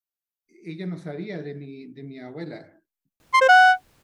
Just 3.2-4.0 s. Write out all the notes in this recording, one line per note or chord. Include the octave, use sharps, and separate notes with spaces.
C6
C5
F#5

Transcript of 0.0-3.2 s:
ella no sabía de mi, de mi abuela,